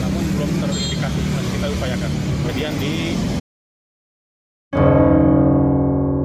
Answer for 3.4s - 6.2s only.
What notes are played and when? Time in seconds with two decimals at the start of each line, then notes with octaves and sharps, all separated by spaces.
4.73 F#1 D#2 C#4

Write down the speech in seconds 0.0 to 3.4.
belum teridentifikasi masih kita upayakan. Kemudian di